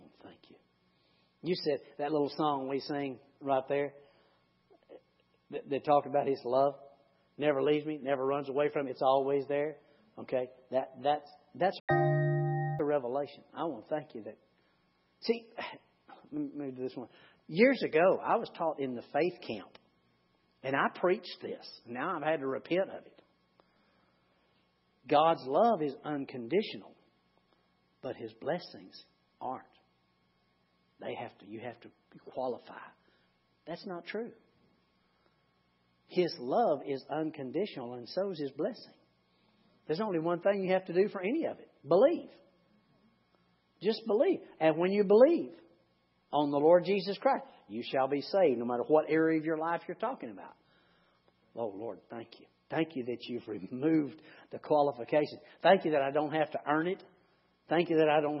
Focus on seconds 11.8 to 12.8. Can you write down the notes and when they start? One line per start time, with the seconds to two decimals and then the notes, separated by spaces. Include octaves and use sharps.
11.89 D3 F4 D#5 G5 A#6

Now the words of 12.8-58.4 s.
a revelation. I want to thank you that. See, let me do this one. Years ago, I was taught in the faith camp, and I preached this. Now I've had to repent of it. God's love is unconditional, but His blessings aren't. They have to. You have to qualify. That's not true. His love is unconditional, and so is His blessing. There's only one thing you have to do for any of it believe. Just believe. And when you believe on the Lord Jesus Christ, you shall be saved, no matter what area of your life you're talking about. Oh, Lord, thank you. Thank you that you've removed the qualification. Thank you that I don't have to earn it. Thank you that I don't